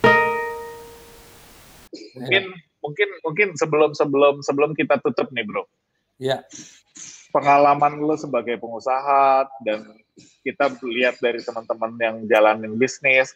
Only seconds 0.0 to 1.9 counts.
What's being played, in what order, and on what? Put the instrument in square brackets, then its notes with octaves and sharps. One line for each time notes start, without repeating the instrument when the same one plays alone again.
[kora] A#4 D#5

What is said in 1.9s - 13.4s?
Mungkin ya. mungkin mungkin sebelum sebelum sebelum kita tutup nih bro. Ya pengalaman lo sebagai pengusaha dan kita lihat dari teman-teman yang jalanin bisnis